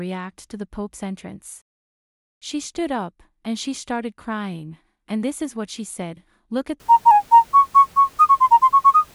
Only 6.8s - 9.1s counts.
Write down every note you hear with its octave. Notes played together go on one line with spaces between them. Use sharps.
A#5
A#5
G#5
A#5
C#6
C#6
C#6
D#6
C#6
C6
A#5
C6
C#6
C#6
D#6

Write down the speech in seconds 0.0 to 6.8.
react to the Pope's entrance. She stood up, and she started crying, and this is what she said Look at